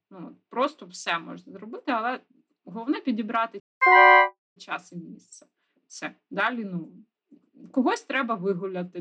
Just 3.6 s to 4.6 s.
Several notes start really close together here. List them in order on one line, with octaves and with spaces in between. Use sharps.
C6 F#4 B5 G5 D5